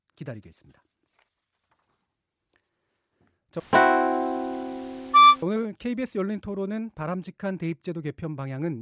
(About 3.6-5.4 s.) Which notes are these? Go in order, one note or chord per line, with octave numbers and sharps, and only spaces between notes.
C4 E4 F#4
D6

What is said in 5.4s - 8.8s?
오늘 KBS 열린 토론은 바람직한 대입제도 개편 방향은